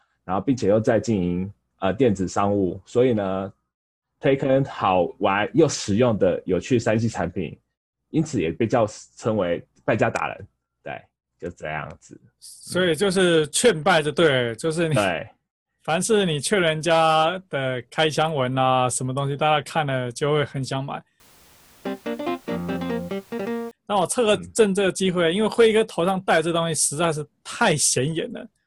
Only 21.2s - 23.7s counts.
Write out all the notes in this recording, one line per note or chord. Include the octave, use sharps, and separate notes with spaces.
G3 C4
A#3 D4
D4
C4 F4
F2 F3 A#3 D4
G3 C4
C4
A#3
G3
A#3
G3
A#3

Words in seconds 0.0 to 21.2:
然后并且又在经营呃电子商务，所以呢。推坑好玩又实用的有趣三 C 产品，因此也被叫称为败家达人。对，就这样子。所以就是劝败就对，就是你，对凡是你劝人家的开箱文啊，什么东西，大家看了就会很想买。